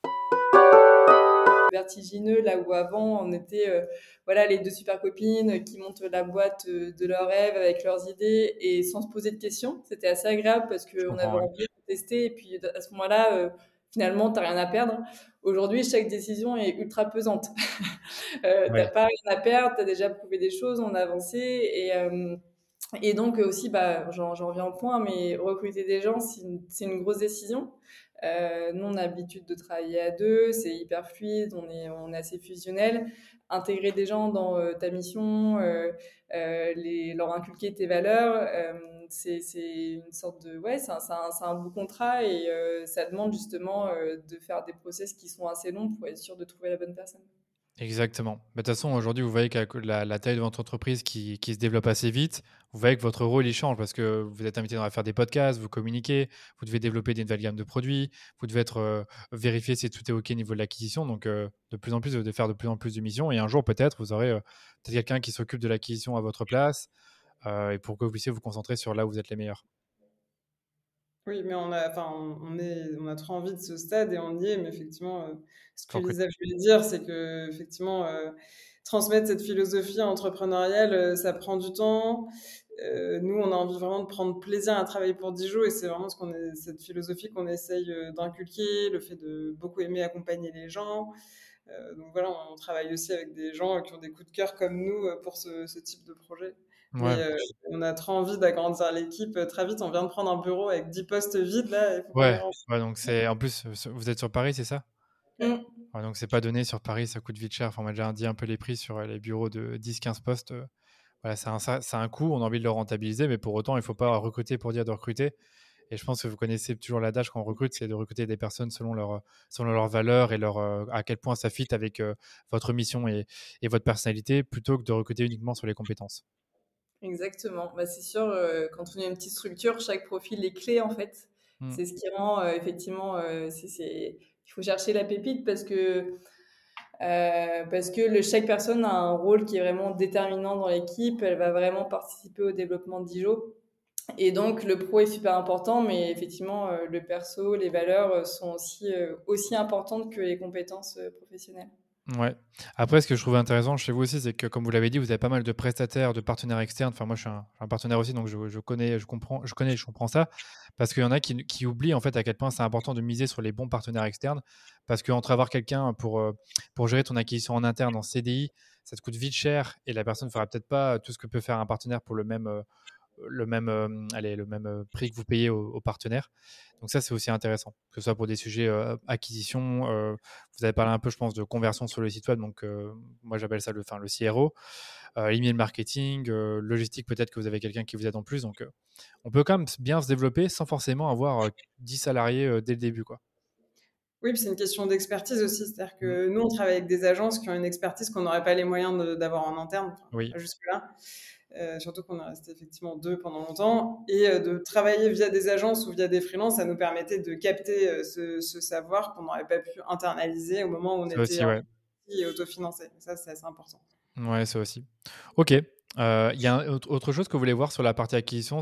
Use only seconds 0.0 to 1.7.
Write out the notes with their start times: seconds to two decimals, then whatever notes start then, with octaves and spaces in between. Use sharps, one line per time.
0.04 B5
0.32 B4
0.53 G4 C#5 D5 F#5
0.72 A4
1.08 D#5 B5
1.46 B4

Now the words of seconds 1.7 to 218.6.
vertigineux, là où avant on était euh, voilà les deux super copines qui montent la boîte de leurs rêves avec leurs idées et sans se poser de questions. C'était assez agréable parce qu'on avait envie de tester et puis à ce moment-là. Euh, finalement, t'as rien à perdre. Aujourd'hui, chaque décision est ultra pesante. euh, T'as pas rien à perdre, t'as déjà prouvé des choses, on a avancé et et donc aussi, bah, j'en reviens au point, mais recruter des gens, c'est une, une, grosse décision. Euh, nous, on a l'habitude de travailler à deux, c'est hyper fluide, on est, on est assez fusionnel. Intégrer des gens dans euh, ta mission, euh, euh, les, leur inculquer tes valeurs, euh, c'est une sorte de... Ouais, c'est un, un, un, beau contrat et ça demande justement de faire des process qui sont assez longs pour être sûr de trouver la bonne personne. Exactement. De toute façon, aujourd'hui, vous voyez qu'avec la, taille de votre entreprise qui, qui, se développe assez vite, vous voyez que votre rôle, il change parce que vous êtes invité à faire des podcasts, vous communiquez, vous devez développer des nouvelles gammes de produits, vous devez être euh, vérifier si tout est OK au niveau de l'acquisition. Donc, euh, de plus en plus, vous devez faire de plus en plus de missions. Et un jour, peut-être, vous aurez euh, peut-être quelqu'un qui s'occupe de l'acquisition à votre place et pour que vous puissiez vous concentrer sur là où vous êtes les meilleurs. Oui, mais on a, enfin, on, est, on a trop envie de ce stade et on y est. Mais effectivement, euh, ce que Lisa voulait dire, c'est que effectivement, euh, transmettre cette philosophie entrepreneuriale, euh, ça prend du temps. nous, on a envie vraiment de prendre plaisir à travailler pour Dijon et c'est vraiment ce qu'on est, cette philosophie qu'on essaye d'inculquer, le fait de beaucoup aimer accompagner les gens. donc voilà, on travaille aussi avec des gens qui ont des coups de cœur comme nous pour ce, ce type de projet. Euh, on a trop envie d'agrandir l'équipe euh, très vite. On vient de prendre un bureau avec 10 postes vides là. ouais, donc c'est en plus, vous êtes sur Paris, c'est ça? Mm. Donc c'est pas donné sur Paris, ça coûte vite cher. Enfin, on m'a déjà dit un peu les prix sur les bureaux de 10-15 postes. Voilà, c'est un, un coût, on a envie de le rentabiliser, mais pour autant, il faut pas recruter pour dire de recruter. Et je pense que vous connaissez toujours l'adage quand on recrute, c'est de recruter des personnes selon leur selon leurs valeurs et leur à quel point ça fit avec votre mission et, et, votre personnalité, plutôt que de recruter uniquement sur les compétences. Exactement. Bah, c'est sûr, euh, quand on a une petite structure, chaque profil est clé en fait. Mm. C'est ce qui rend euh, effectivement, euh, c'est, il faut chercher la pépite parce que parce que le, chaque personne a un rôle qui est vraiment déterminant dans l'équipe. Elle va vraiment participer au développement de Dijon. Et donc le pro est super important, mais effectivement le perso, les valeurs sont aussi aussi importantes que les compétences professionnelles. Ouais. Après, ce que je trouve intéressant chez vous aussi, c'est que, comme vous l'avez dit, vous avez pas mal de prestataires, de partenaires externes. Enfin, moi, je suis un, partenaire aussi, donc je, connais, je comprends, je connais, je comprends ça. Parce qu'il y en a qui, qui, oublient en fait à quel point c'est important de miser sur les bons partenaires externes. Parce qu'entre avoir quelqu'un pour euh, pour gérer ton acquisition en interne en CDI, ça te coûte vite cher et la personne ne fera peut-être pas tout ce que peut faire un partenaire pour le même euh, le même, euh, allez, le même euh, prix que vous payez aux, partenaires. Donc ça, c'est aussi intéressant, que ce soit pour des sujets euh, acquisition. vous avez parlé un peu, je pense, de conversion sur le site web. Donc moi, j'appelle ça le, enfin, le CRO, email marketing, logistique. Peut-être que vous avez quelqu'un qui vous aide en plus. Donc on peut quand même bien se développer sans forcément avoir 10 salariés dès le début, quoi. Oui, c'est une question d'expertise aussi. C'est-à-dire que mmh. nous, on travaille avec des agences qui ont une expertise qu'on n'aurait pas les moyens d'avoir en interne oui. jusque-là. Euh, surtout qu'on est resté effectivement deux pendant longtemps, et euh, de travailler via des agences ou via des freelances, ça nous permettait de capter euh, ce, ce, savoir qu'on n'aurait pas pu internaliser au moment où on était aussi, ouais. et autofinancé. Ça, c'est assez important. Ouais, ça aussi. Ok. Il y a autre chose que vous voulez voir sur la partie acquisition.